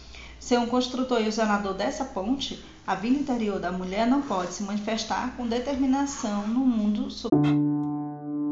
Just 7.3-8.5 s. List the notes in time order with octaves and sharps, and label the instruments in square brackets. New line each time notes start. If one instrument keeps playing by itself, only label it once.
[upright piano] D3